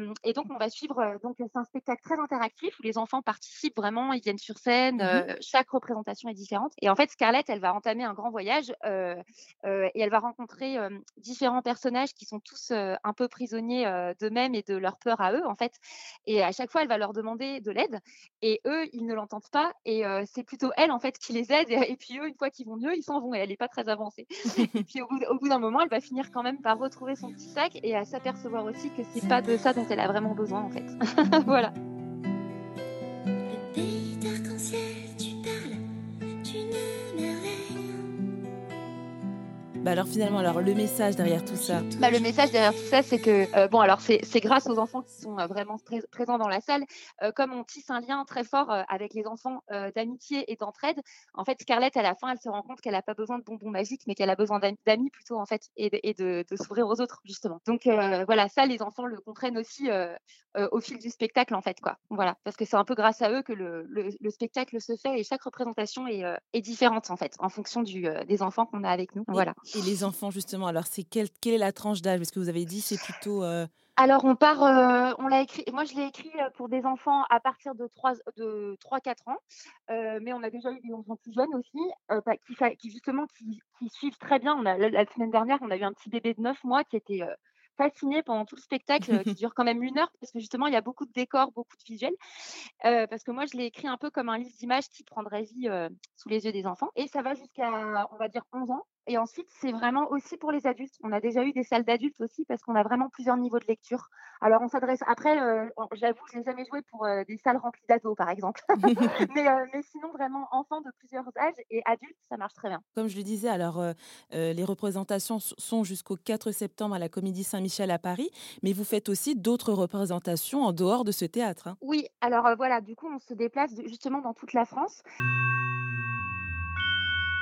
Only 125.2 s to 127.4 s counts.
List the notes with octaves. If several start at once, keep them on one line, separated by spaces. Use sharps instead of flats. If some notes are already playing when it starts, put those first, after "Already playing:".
Already playing: B2 C#6 G6 A#6 E7
A#2
F#2
E2
F#2 F#6 C#7 G7
E2